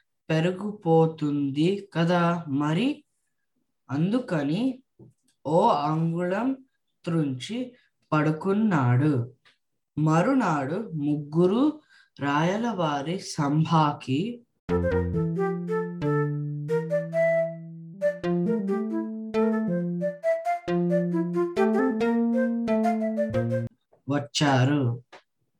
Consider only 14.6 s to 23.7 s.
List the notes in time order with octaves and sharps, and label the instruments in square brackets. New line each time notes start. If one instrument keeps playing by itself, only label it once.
[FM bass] F2 [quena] A4
[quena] C5
[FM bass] F2 [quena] A#4
[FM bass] E3 [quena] A4
[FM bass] F3 [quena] G4
[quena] A4
[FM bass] D3 [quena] A4
[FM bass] E3 [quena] A#4
[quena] D5
E5
[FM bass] G3
[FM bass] F3 [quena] D5
[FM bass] F3
[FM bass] A3 [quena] A#4
[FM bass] G3
[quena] G4
[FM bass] A3
[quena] E4
[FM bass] A3 [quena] A4
[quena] A#4
A4
[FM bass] F3 [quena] C5
[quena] D5
E5
F5
[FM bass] F3
[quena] D5
E4
F4
[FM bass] A3 [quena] G4
[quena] G4
[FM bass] C4 [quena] A4
[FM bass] A3
[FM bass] A#3 [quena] A#4
[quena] C5
[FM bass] A3 [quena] E5
[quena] F5
E5
D5
[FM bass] A2
[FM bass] A#2 [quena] C5
[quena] C5